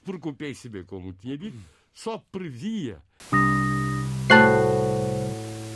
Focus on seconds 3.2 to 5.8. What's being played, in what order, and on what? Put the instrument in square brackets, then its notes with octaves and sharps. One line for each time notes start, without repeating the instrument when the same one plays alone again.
[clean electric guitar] C2 G3 [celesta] D4 D#6 A#6
[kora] A2 F#4 [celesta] C5 [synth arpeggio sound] A5 F#6 C7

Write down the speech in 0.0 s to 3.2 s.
Porque o PSB, como tinha dito, só previa